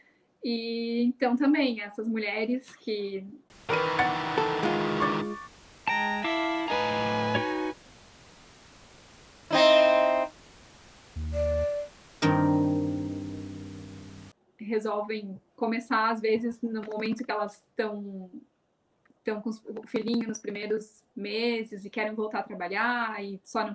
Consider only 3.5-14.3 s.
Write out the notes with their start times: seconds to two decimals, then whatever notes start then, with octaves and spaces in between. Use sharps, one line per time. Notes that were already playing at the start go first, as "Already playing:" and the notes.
3.69 D#3 E3 A#4 B4 D#7
3.99 F#5 A6 C#7
4.38 A4
4.63 G#3 F4
5.00 C#6 D6 A6
5.88 G#3 G5 A5 A#5
6.24 E4 E5 F5 A5 D6
6.68 A2 B4 D#5 G#5 A#5
7.35 D#4 F#4 C#5
9.50 C4 D#4 E4
11.16 D#2
11.33 D5
12.22 G2 D#3 C4 A#4